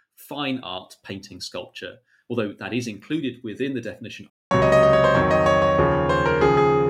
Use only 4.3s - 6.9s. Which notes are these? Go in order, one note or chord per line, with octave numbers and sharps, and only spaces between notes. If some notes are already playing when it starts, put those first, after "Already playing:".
C#2 C3 F#3 C#5
D#5
D#5
D#5
C#5
C5
F2 D#3 F#3 C#5
D#5
C#5
C#5
D#2 C#3 F3
C5
A#4
D#2 C#3 F3 G#4
G#4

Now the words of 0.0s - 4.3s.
fine art, painting, sculpture, although that is included within the definition.